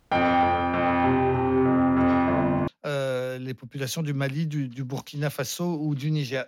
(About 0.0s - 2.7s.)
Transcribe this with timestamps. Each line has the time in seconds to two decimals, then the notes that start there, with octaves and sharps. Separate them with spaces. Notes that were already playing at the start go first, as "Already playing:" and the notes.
0.11 F2 G5
0.43 F2
0.74 F2
1.04 C3
1.35 C3
1.65 F2
1.96 F2
2.28 G1